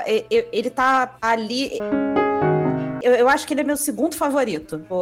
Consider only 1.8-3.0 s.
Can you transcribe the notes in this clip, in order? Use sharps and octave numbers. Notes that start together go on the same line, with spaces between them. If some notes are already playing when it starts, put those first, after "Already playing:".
Already playing: G#3
C#4
C#4 G#4
D#3 F#4
C3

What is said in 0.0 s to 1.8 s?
e- e- Ele, tá ali.